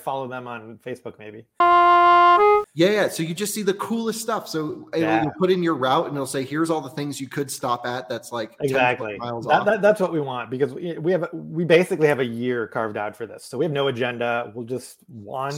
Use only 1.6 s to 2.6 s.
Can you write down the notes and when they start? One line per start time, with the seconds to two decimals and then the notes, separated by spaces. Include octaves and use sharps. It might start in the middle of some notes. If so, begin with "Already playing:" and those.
Already playing: F4
2.38 G#4